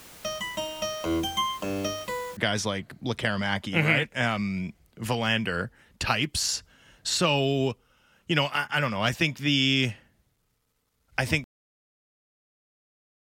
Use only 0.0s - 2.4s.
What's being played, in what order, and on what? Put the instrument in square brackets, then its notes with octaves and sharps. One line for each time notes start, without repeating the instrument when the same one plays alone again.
[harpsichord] D#5
B5
D#4
D#5
E2
G5
C6
G2
D#5
B4